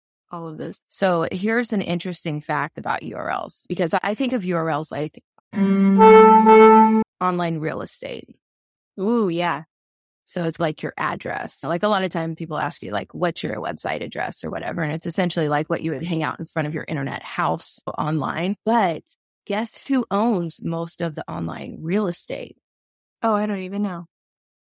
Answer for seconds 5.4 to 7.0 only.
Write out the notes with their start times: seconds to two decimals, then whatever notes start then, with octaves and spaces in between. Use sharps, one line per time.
5.52 G3
5.99 A3 A4
6.45 A4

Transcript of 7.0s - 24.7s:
online real estate. Ooh, yeah. So it's like your address. Like a lot of time people ask you like, what's your website address or whatever. And it's essentially like what you would hang out in front of your internet house online. But guess who owns most of the online real estate? Oh, I don't even know.